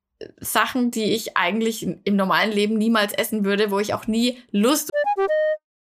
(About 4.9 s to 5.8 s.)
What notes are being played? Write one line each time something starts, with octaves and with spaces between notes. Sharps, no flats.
D5
G#5
G4
D#5